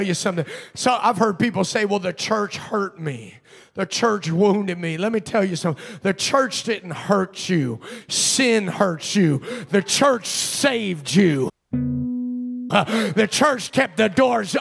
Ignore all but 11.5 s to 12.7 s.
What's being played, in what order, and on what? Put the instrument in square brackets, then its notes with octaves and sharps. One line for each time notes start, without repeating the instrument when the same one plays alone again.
[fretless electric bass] E2 C#3 B3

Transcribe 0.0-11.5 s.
you something. So I've heard people say, well, the church hurt me. The church wounded me. Let me tell you something. The church didn't hurt you. Sin hurt you. The church saved you.